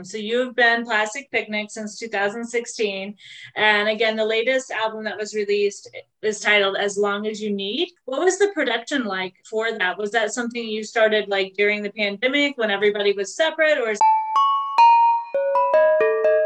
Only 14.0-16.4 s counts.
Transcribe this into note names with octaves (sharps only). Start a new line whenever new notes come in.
A5
C#6
A#5
C#5
B5
D#5
A4
D#5